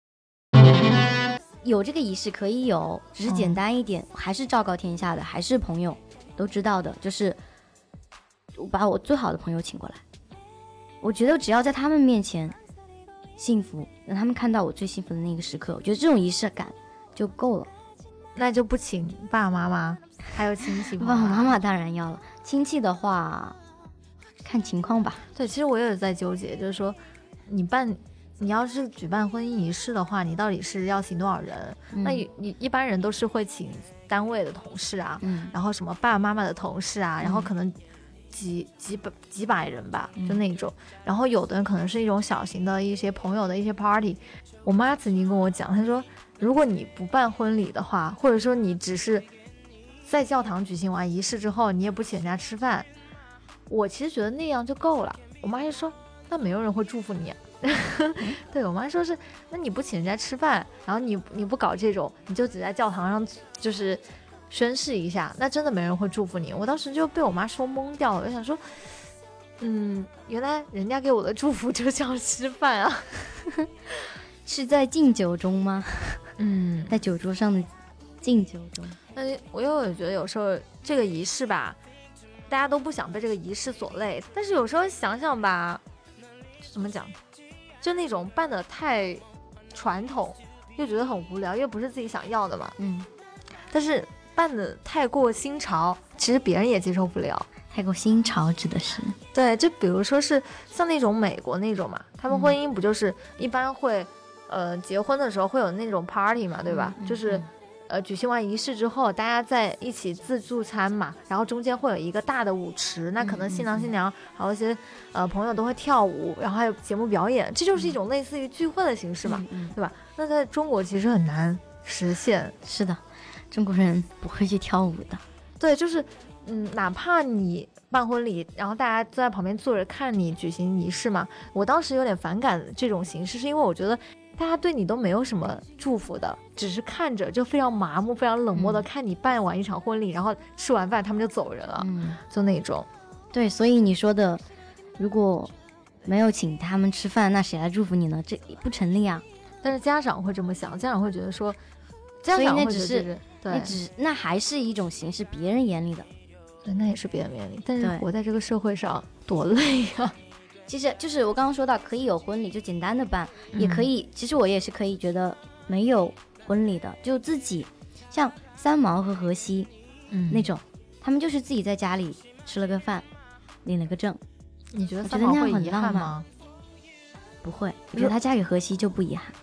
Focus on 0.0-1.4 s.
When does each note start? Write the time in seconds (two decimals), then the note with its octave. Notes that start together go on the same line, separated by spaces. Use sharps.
0.54 C3 A3
0.64 E3
0.73 F3
0.82 A3
0.91 B3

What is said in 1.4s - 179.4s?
有这个仪式可以有，只是简单一点，还是昭告天下的，还是朋友都知道的，就是我把我最好的朋友请过来，我觉得只要在他们面前幸福，让他们看到我最幸福的那个时刻，我觉得这种仪式感就够了。那就不请爸爸妈妈，还有亲戚。爸爸妈妈当然要了，亲戚的话看情况吧。对，其实我也在纠结，就是说，你办，你要是举办婚姻仪式的话，你到底是要请多少人？那你一般人都是会请单位的同事啊，然后什么爸爸妈妈的同事啊，然后可能几几百几百人吧，就那种。然后有的人可能是一种小型的一些朋友的一些 party。我妈曾经跟我讲，她说。如果你不办婚礼的话，或者说你只是在教堂举行完仪式之后，你也不请人家吃饭，我其实觉得那样就够了。我妈就说，那没有人会祝福你。对我妈说是，那你不请人家吃饭，然后你你不搞这种，你就只在教堂上就是宣誓一下，那真的没人会祝福你。我当时就被我妈说懵掉了，我想说，嗯，原来人家给我的祝福就叫吃饭啊。是在敬酒中吗？嗯，在酒桌上的敬酒中。那我又觉得有时候这个仪式吧，大家都不想被这个仪式所累。但是有时候想想吧，怎么讲，就那种办的太传统，又觉得很无聊，又不是自己想要的嘛。嗯。但是办的太过新潮，其实别人也接受不了。太过新潮指的是？对，就比如说是像那种美国那种嘛，他们婚姻不就是一般会。呃，结婚的时候会有那种 party 嘛，对吧？就是呃，举行完仪式之后，大家在一起自助餐嘛，然后中间会有一个大的舞池，那可能新郎新娘还有一些呃朋友都会跳舞，然后还有节目表演，这就是一种类似于聚会的形式嘛，对吧？那在中国其实很难实现。是的，中国人不会去跳舞的。对，就是嗯，哪怕你办婚礼，然后大家都在旁边坐着看你举行仪式嘛，我当时有点反感这种形式，是因为我觉得。大家对你都没有什么祝福的，只是看着就非常麻木、非常冷漠的看你办完一场婚礼，然后吃完饭他们就走人了，就那种。对，所以你说的，如果没有请他们吃饭，那谁来祝福你呢？这不成立啊。但是家长会这么想，家长会觉得说，家长会只是对，只那还是一种形式，别人眼里的，对，那也是别人眼里。但是活在这个社会上多累呀。其实就是我刚刚说到，可以有婚礼就简单的办，也可以。其实我也是可以觉得没有婚礼的，就自己，像三毛和荷西，嗯，那种，他们就是自己在家里吃了个饭，领了个证。你觉得三毛会遗憾吗？不会，我觉得她嫁给荷西就不遗憾。